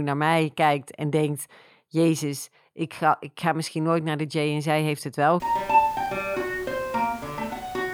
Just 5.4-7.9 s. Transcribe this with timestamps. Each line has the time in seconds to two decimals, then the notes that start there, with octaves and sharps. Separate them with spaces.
5.42 A#5
5.55 G3
5.69 A5
5.97 G5
6.11 G3
6.36 F#4
6.67 C5
6.94 A#3
7.22 D3
7.38 A3
7.52 F#5
7.75 F#4